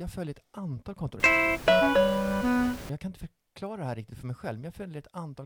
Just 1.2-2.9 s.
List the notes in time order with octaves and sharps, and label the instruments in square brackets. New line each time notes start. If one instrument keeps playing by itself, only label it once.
[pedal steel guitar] E4 C5
[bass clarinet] F#3 [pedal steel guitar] B4 [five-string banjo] E5
[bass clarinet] C#4
[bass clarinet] G3 [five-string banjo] C#5
[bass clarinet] B3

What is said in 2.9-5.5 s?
Jag kan inte förklara det här riktigt för mig själv, men jag följer ett antal